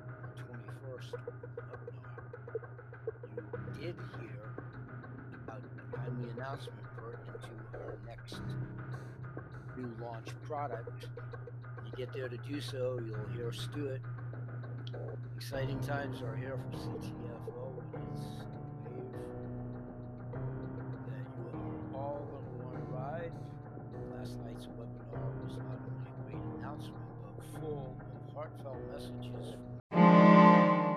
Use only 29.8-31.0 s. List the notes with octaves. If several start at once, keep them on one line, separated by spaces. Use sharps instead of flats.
D#3 F3 G#3 D4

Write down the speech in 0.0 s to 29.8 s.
the 21st webinar, did hear about timely announcement pertinent to our next new launch product. When you get there to do so, you'll hear Stuart. Exciting times are here for CTFO. It is wave that you are all going to want to ride. Last night's webinar was not only a great announcement, but full of heartfelt messages from